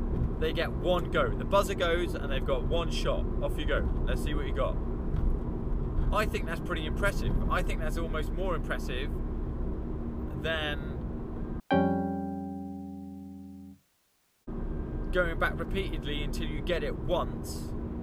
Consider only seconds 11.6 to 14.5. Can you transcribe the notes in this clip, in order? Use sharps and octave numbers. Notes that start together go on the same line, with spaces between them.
F2 G3 C#4 G5